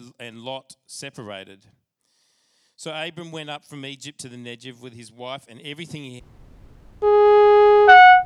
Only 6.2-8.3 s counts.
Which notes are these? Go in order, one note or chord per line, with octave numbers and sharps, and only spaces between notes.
G#4
F#5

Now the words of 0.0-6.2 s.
and Lot separated. So Abram went up from Egypt to the Negev with his wife and everything he